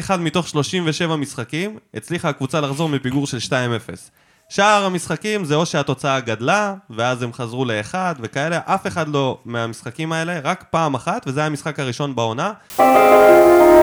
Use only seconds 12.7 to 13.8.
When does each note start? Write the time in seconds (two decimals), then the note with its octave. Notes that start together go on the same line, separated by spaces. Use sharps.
12.79 C4 D5 E5
12.95 G#3 D#5 F5
13.11 G#3 D#5 F5
13.28 F4
13.44 F4
13.60 D#4